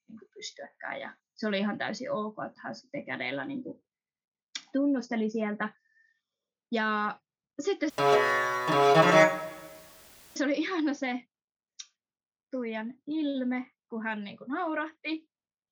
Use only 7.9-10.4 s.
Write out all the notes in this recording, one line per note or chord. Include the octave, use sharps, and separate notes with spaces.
C#3
B2
D#3
C#3
D#3
C#3 F3
D#3 F#3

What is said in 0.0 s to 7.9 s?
niin kuin pystyäkään. Ja se oli ihan täysin ok, että hän sitten kädellä niin kuin tunnusteli sieltä. Ja sitten